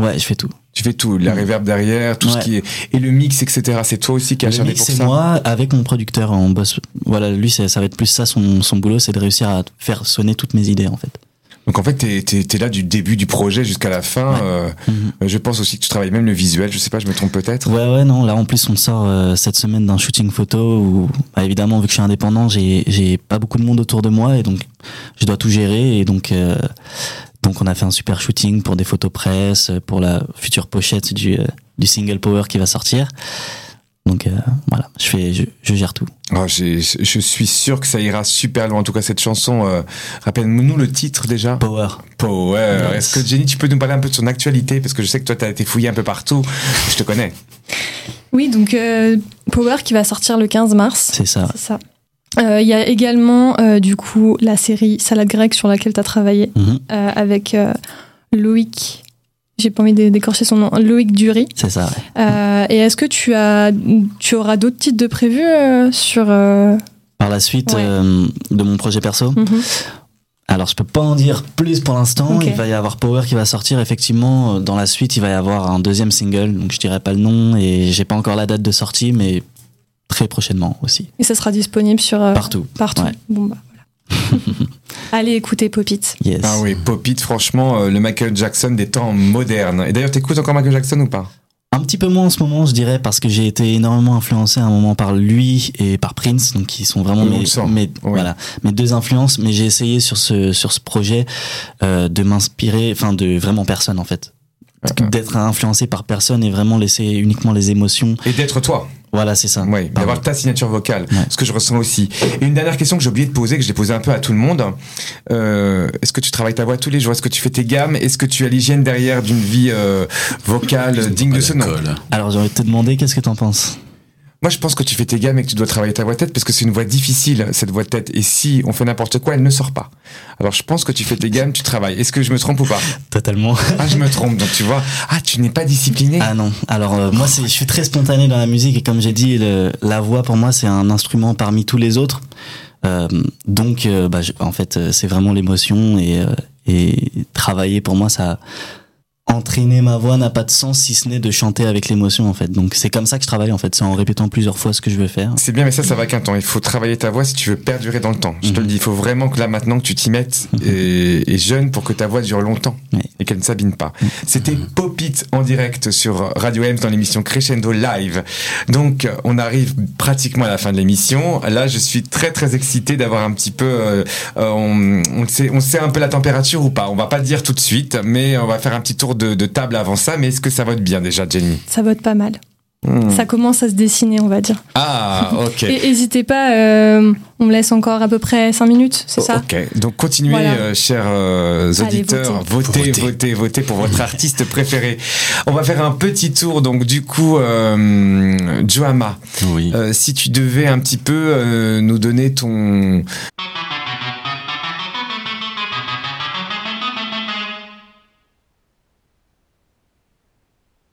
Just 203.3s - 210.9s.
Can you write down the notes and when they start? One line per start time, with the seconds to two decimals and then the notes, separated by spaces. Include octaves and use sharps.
203.39 F#3
203.55 E3
203.71 D3
203.86 B2
204.01 B2
204.25 C#3
204.48 D3
204.63 E3
204.79 F#3
204.94 B3
205.10 A3
205.26 A3
205.41 A3
205.57 G#3
205.72 B2
205.88 B2
206.04 C#3
206.20 D3
206.34 F#3
206.50 G#3
206.65 A3
206.81 B3
206.96 A3
207.12 A3
207.28 G#3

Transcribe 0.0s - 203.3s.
Ouais, je fais tout. Tu fais tout, la reverb derrière, tout Ouais. ce qui est et le mix, etc. C'est toi aussi qui as chargé pour c'est ça. moi avec mon producteur en boss. Voilà, lui, c'est- ça va être plus ça son, son boulot, c'est de réussir à faire sonner toutes mes idées en fait. Donc en fait, t'es t'es- t'es là du début du projet jusqu'à la fin. euh, Mhm. Je pense aussi que tu travailles même le visuel. Je sais pas, je me trompe peut-être. Ouais, ouais, non. Là, en plus, on sort euh, cette semaine d'un shooting photo où, bah, évidemment, vu que je suis indépendant, j'ai j'ai pas beaucoup de monde autour de moi et donc je dois tout gérer. Et donc, euh, donc on a fait un super shooting pour des photos presse, pour la future pochette du, euh, du single Power qui va sortir. Donc euh, voilà, je fais, je, je gère tout. Oh, je suis sûr que ça ira super loin. En tout cas, cette chanson, euh, rappelle-nous le titre déjà. Power. Power. Yes. Est-ce que Jenny, tu peux nous parler un peu de son actualité? Parce que je sais que toi, t'as été fouillé un peu partout. Je te connais. Oui, donc euh, Power qui va sortir le 15 mars. C'est ça. C'est ça. Euh, Il y a également euh, du coup la série Salade grecque sur laquelle tu as travaillé Mhm. euh, avec Loïc. J'ai pas envie d'é- d'écorcher son nom. Loïc Dury. C'est ça. ouais. Et est-ce que tu as, tu auras d'autres titres de prévus sur Par la suite Ouais. de mon projet perso. mhm. Alors, je peux pas en dire plus pour l'instant. Il va y avoir Power qui va sortir. Effectivement, dans la suite, il va y avoir un deuxième single. Donc, je dirais pas le nom et j'ai pas encore la date de sortie, mais très prochainement aussi. Et ça sera disponible sur euh, Partout. Partout. Ouais. Bon bah voilà. Allez écouter Popit. Yes. Ah oui, Pop It, franchement, euh, le Michael Jackson des temps modernes. Et d'ailleurs, t'écoutes encore Michael Jackson ou pas? Un petit peu moins en ce moment, je dirais, parce que j'ai été énormément influencé à un moment par lui et par Prince, donc qui sont vraiment voilà, mes deux influences. Mais j'ai essayé sur ce, sur ce projet euh, de m'inspirer, enfin de vraiment personne en fait. D'être influencé par personne et vraiment laisser uniquement les émotions. Et d'être toi. Voilà, c'est ça. Oui, d'avoir ta signature vocale, ce que je ressens aussi. Et une dernière question que j'ai oublié de poser, que j'ai posée un peu à tout le monde. Euh, Est-ce que tu travailles ta voix tous les jours? Est-ce que tu fais tes gammes? Est-ce que tu as l'hygiène derrière d'une vie euh, vocale digne de ce nom? Alors j'ai envie de te demander, qu'est-ce que t'en penses? Moi, je pense que tu fais tes gammes et que tu dois travailler ta voix de tête parce que c'est une voix difficile, cette voix de tête. Et si on fait n'importe quoi, elle ne sort pas. Alors, je pense que tu fais tes gammes, tu travailles. Est-ce que je me trompe ou pas? Totalement. Ah, je me trompe. Donc, tu vois, ah, tu n'es pas discipliné. Ah non. Alors euh, moi, je suis très spontané dans la musique et comme j'ai dit, le- la voix pour moi c'est un instrument parmi tous les autres. Euh, donc, euh, bah, je- en fait, euh, c'est vraiment l'émotion et, euh, et travailler pour moi, ça entraîner ma voix n'a pas de sens si ce n'est de chanter avec l'émotion en fait. Donc c'est comme ça que je travaille en fait, c'est en répétant plusieurs fois ce que je veux faire. C'est bien, mais ça, ça va qu'un temps. Il faut travailler ta voix si tu veux perdurer dans le temps. Je te le dis, il faut vraiment que là, maintenant, que tu t'y mettes et, et jeune pour que ta voix dure longtemps et qu'elle ne s'abîme pas. C'était Popit en direct sur Radio M dans l'émission Crescendo Live. Donc, on arrive pratiquement à la fin de l'émission. Là, je suis très, très excité d'avoir un petit peu, euh, euh, on, on sait, on sait un peu la température ou pas. On va pas le dire tout de suite, mais on va faire un petit tour de, de table avant ça. Mais est-ce que ça vote bien déjà, Jenny? Ça vote pas mal. Hmm. Ça commence à se dessiner, on va dire. Ah, ok. Et n'hésitez pas, euh, on me laisse encore à peu près 5 minutes, c'est ça? Ok, donc continuez, Voilà. euh, chers euh, Allez, auditeurs, votez, votez, votez, pour votre artiste préféré. On va faire un petit tour, donc du coup, euh, Joama, euh, si tu devais un petit peu euh, nous donner ton